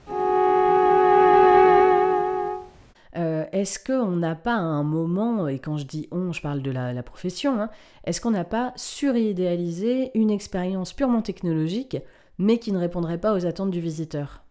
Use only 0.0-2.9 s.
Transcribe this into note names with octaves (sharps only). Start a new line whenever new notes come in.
F#4 G#4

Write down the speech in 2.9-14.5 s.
Euh, Est-ce qu'on n'a pas à un moment, et quand je dis on, je parle de la, profession, hein, est-ce qu'on n'a pas suridéalisé une expérience purement technologique, mais qui ne répondrait pas aux attentes du visiteur.